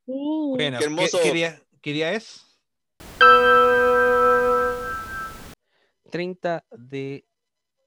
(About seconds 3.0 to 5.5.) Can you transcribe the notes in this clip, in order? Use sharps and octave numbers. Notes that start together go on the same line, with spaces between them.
B3 E6 G6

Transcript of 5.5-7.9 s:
30 de